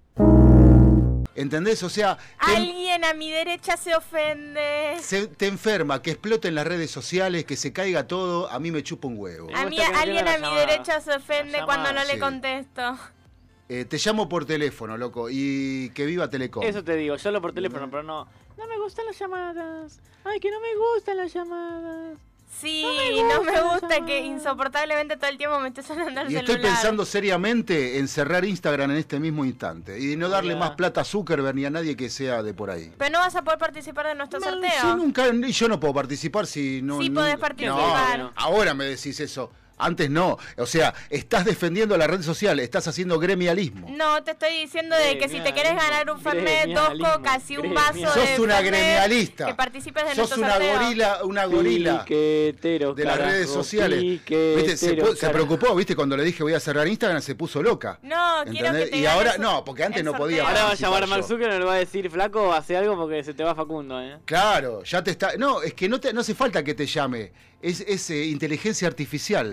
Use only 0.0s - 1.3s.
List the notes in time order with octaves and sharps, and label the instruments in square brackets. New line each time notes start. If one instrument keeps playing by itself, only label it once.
[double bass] B1 [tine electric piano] G#3 D#4 E4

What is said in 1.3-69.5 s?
¿Entendés? O sea, Alguien a mi derecha se ofende. se- te enferma, que exploten las redes sociales, que se caiga todo, a mí me chupa un huevo. A mí, alguien a mi llamada. derecha se ofende cuando no le contesto. Eh, te llamo por teléfono, loco, y que viva Telecom. Eso te digo, yo hablo por teléfono, pero no. No me gustan las llamadas. Ay, que no me gustan las llamadas. Sí, No me no gusta me que insoportablemente todo el tiempo me esté sonando el Y estoy pensando seriamente en cerrar Instagram en este mismo instante y no darle más plata a Zuckerberg ni a nadie que sea de por ahí. Pero no vas a poder participar de nuestro Yo sorteo. nunca, yo no puedo participar si no. Sí no- podés no, participar. ahora me decís eso. Antes no. O sea, estás defendiendo la red social, estás haciendo gremialismo. No, te estoy diciendo de que si te querés ganar un Fernet, dos cocas y un vaso de Sos una Fernet, gremialista. que participes de Sos una sorteo. gorila, una gorila Piquetero, de las carajo, redes sociales. ¿Viste? Se, preocupó, ¿viste? Cuando le dije voy a cerrar Instagram, se puso loca. No, quiero que te Y ahora, no, porque antes no podía. Ahora va a llamar Mark. Zuckerberg le va a decir, flaco, hace algo porque se te va Facundo, ¿eh? Claro, ya te está. No, es que no, te, no hace falta que te llame. Es, es, eh, inteligencia artificial.